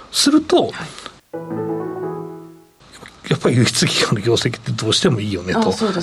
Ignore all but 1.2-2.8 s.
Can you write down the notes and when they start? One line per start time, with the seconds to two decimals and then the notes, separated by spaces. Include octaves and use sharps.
1.33 E3 B4
1.50 A2
1.57 A4
1.69 E3
1.80 F#4
1.86 E3
1.96 F#4
2.03 E3 G#4